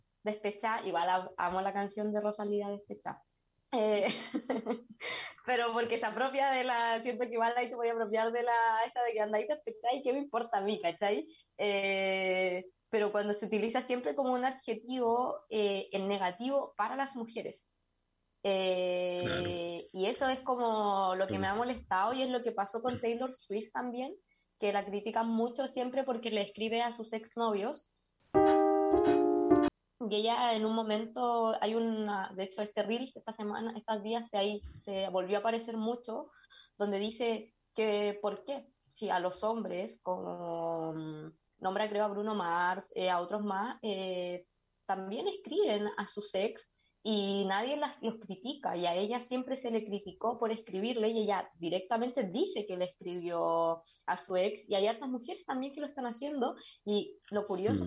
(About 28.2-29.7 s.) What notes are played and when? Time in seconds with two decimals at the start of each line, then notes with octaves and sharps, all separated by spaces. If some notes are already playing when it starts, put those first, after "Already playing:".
28.34 D#4 G4
28.93 F4 G#4
29.07 D4 F4
29.50 D4 F4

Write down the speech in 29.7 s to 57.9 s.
y ella en un momento, hay una, de hecho este Reels esta semana, estos días se, ahí, se volvió a aparecer mucho, donde dice que por qué, si a los hombres, como mm, nombra creo a Bruno Mars, eh, a otros más, eh, también escriben a sus ex y nadie las, los critica y a ella siempre se le criticó por escribirle y ella directamente dice que le escribió a su ex y hay hartas mujeres también que lo están haciendo y lo curioso mm.